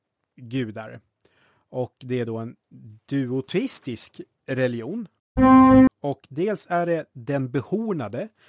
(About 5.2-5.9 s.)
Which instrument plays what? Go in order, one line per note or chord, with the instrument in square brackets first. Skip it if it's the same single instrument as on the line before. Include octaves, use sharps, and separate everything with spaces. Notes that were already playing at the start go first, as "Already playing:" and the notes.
[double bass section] C4